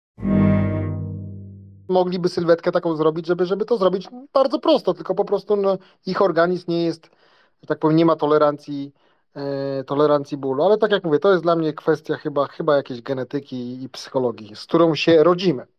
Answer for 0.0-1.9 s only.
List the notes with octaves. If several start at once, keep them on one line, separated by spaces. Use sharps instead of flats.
G1 G2 D#3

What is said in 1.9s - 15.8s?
mogliby sylwetkę taką zrobić, żeby, żeby to zrobić bardzo prosto, tylko po prostu no, ich organizm nie jest, że tak powiem, nie ma tolerancji, e, tolerancji bólu. Ale tak jak mówię, to jest dla mnie kwestia chyba, chyba jakiejś genetyki i psychologii, z którą się rodzimy.